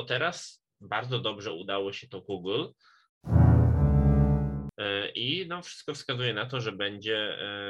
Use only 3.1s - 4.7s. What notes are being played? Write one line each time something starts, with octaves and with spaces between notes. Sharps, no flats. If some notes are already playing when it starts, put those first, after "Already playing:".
A#1 E2 G2 C#3
C#2 D3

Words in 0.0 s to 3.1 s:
Teraz bardzo dobrze udało się to Google